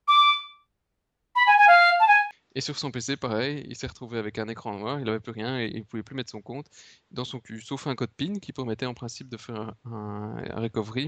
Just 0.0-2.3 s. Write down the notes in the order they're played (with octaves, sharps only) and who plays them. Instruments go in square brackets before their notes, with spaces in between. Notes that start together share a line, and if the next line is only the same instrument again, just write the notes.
[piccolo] D6
B5
G#5
G#5
F5
A5
G#5